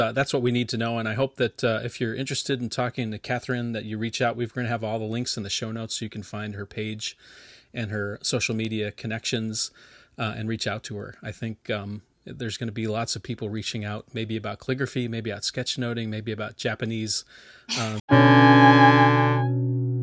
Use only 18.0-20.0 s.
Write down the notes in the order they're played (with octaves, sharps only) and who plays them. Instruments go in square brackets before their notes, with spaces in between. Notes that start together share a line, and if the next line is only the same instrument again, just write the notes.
[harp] B2 B3 D4 [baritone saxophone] D3 [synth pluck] C#4 [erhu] G#5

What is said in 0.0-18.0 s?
uh, that's what we need to know, and I hope that uh, if you're interested in talking to Catherine, that you reach out. We're going to have all the links in the show notes, so you can find her page and her social media connections uh, and reach out to her. I think um, there's going to be lots of people reaching out, maybe about calligraphy, maybe about sketchnoting, maybe about Japanese uh,